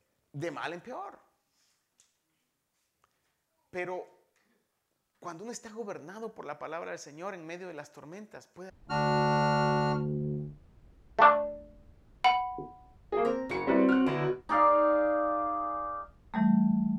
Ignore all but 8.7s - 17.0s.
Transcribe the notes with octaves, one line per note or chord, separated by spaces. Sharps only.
D2 D4 F#4 F6
A3 D4
F#5 B5
A#3 G#4
C4 A#4
F#1 F#3 C#5 C#7
G3 C4 E4 B4
F#4 F6 F#6
B2 D3 E4 A#5
D#4 G#4 D5 F5
E3 G3 A3